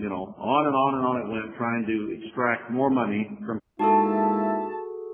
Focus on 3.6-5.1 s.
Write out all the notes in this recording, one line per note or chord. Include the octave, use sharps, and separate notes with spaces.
G#2 A#3 E4 F#4 G#4 A4 E5 A5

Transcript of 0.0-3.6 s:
You know, on and on and on it went, trying to extract more money from